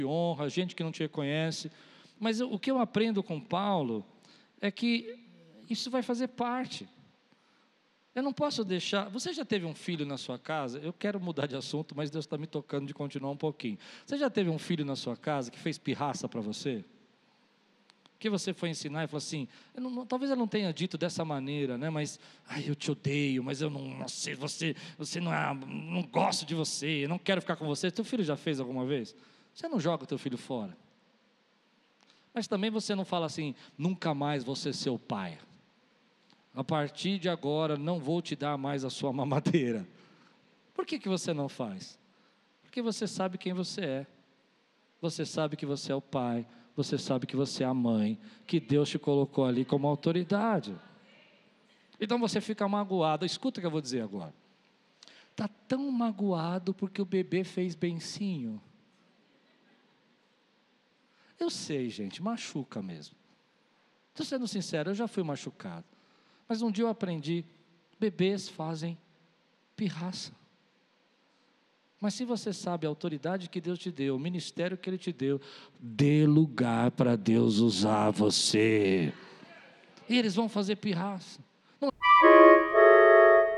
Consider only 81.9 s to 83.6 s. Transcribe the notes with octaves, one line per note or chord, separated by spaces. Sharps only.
B5 D6
E4 F4 G#4 C#5 D#5
F#4 G#4 A4 C#5 D#5 E5